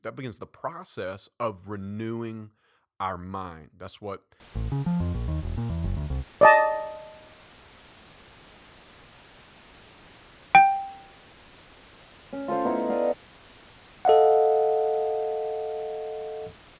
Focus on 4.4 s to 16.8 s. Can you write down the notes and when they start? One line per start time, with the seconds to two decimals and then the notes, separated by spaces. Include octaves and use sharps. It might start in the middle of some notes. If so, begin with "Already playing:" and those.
4.55 A1
4.72 C#3
4.86 F3
5.00 F2
5.14 A#1
5.28 D#2
5.43 E1
5.57 A#2
5.70 E2
5.84 F#1
5.97 D2
6.10 C2
6.41 D5 D#5 A5
10.55 G5
12.33 C#4
12.48 F4 A4 C5 F5
12.65 B3 D#4 E4 A4
12.89 D5 D#5 F5 F#5
14.05 A4 D#5 F5 F#5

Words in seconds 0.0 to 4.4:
that begins the process of renewing our mind. That's what